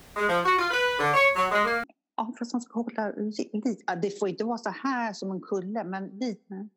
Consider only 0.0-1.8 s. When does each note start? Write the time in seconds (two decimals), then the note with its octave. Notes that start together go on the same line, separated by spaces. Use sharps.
0.16 G#3
0.29 F3
0.45 F#4
0.58 F4
0.71 B4
0.99 D3
1.14 C#5
1.36 F#3
1.51 G#3
1.65 A#3